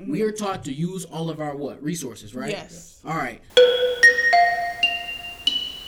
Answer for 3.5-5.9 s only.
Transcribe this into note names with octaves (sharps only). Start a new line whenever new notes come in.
B4
A#6
F5
F7
F#7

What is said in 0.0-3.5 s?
Okay. We are taught to use all of our what resources, right? Yes. All right.